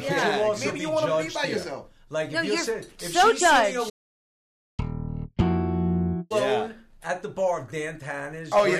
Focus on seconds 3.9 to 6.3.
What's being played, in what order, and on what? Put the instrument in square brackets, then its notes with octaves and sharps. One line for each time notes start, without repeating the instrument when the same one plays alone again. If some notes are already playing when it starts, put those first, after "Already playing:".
[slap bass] D#1
[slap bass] F2 A#3 [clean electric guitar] F3 E4 F#4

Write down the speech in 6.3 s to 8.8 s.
alone at the bar of Dan Tana's Oh, yeah.